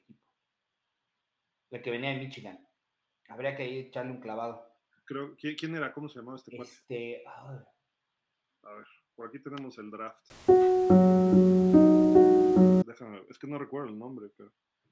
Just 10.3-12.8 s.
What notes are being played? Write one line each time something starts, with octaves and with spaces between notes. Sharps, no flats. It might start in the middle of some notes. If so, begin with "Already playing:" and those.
F#4
F#3
F#3
D#4
F#4
F#3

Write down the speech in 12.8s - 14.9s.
Déjame Es que no recuerdo el nombre, pero.